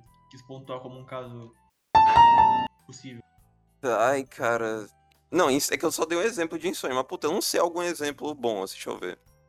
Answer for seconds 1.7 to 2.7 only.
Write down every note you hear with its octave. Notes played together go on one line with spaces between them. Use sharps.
A5
A#5
A5